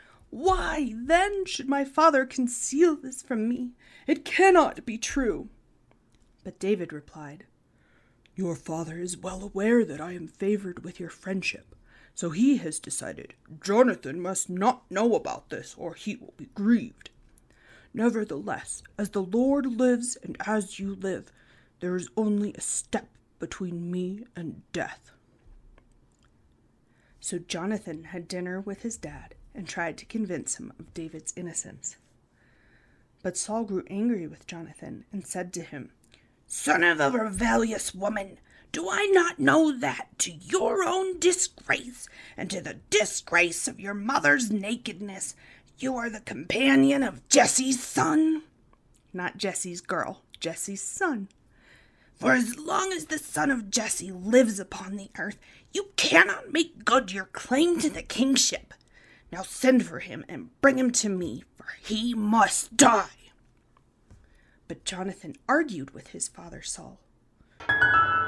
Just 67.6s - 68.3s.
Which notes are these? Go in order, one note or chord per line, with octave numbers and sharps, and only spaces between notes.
G#6
F#6
E6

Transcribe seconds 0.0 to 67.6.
Why, then, should my father conceal this from me? It cannot be true. But David replied, Your father is well aware that I am favored with your friendship, so he has decided Jonathan must not know about this, or he will be grieved. Nevertheless, as the Lord lives and as you live, there is only a step between me and death. So Jonathan had dinner with his dad and tried to convince him of David's innocence. But Saul grew angry with Jonathan and said to him, Son of a rebellious woman, do I not know that to your own disgrace and to the disgrace of your mother's nakedness you are the companion of Jesse's son? Not Jesse's girl, Jesse's son. For as long as the son of Jesse lives upon the earth, you cannot make good your claim to the kingship. Now send for him and bring him to me, for he must die. But Jonathan argued with his father Saul.